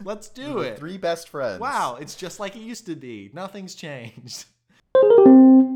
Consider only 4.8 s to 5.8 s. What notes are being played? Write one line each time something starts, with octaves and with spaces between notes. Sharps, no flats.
C5
G#4
A#4
G4
C4